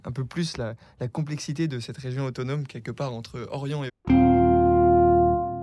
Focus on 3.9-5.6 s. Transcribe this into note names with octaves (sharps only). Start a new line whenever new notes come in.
D#1 C4 F4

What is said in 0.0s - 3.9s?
un peu plus la, la complexité de cette région autonome quelque part entre Orient et